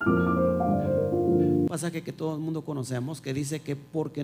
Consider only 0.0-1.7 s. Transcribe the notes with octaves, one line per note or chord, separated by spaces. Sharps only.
F6
F2 F3 A#3 D6
F6
D6
C5
F5
G2 D3 G3
D5
C5
A#4
F4
G2 D3 F3 A#3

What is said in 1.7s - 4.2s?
pasaje que todo el mundo conocemos que dice que porque